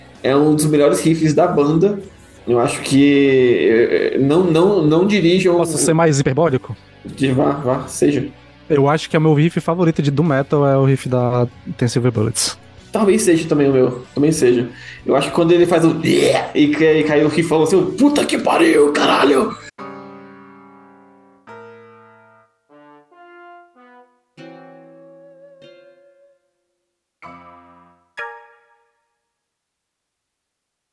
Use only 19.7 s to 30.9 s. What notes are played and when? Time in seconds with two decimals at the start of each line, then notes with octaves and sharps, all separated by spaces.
19.78 G#2 C#3 G3 C#5 D#6
21.47 A2 A#4
22.70 D3
23.13 F4
23.75 B3
24.37 E3 C4 F#4 C#5
25.62 F4 C5
27.22 F2 F5 B5 D6 E6 C#7
28.17 A#4 D5 G#5 A#5 G#6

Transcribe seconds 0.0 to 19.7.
é um dos melhores riffs da banda. Eu acho que. eh, Não, não, não dirijam. Posso ser mais hiperbólico? De vá, vá, seja. Eu acho que o meu riff favorito de Doom Metal é o riff da Ten Silver Bullets. Talvez seja também o meu. Também seja. Eu acho que quando ele faz o. "Yeah", E cai, cai o riff falando assim, puta que pariu, caralho!